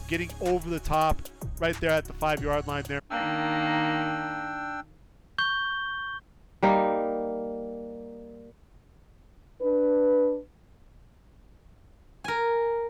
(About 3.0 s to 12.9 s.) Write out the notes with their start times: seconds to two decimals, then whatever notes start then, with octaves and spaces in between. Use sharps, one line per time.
3.11 D#3 A#3 D4 G5 E6
5.38 C#6 G6 G7
6.62 G3 A#3 D#4
9.61 D4 B4
12.24 A#4 G#5